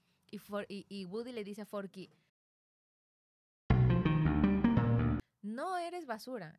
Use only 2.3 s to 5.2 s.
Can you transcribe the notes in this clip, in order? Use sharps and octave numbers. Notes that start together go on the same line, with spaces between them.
B1
F3
D#3
D2
G3
A#3
A#2
D2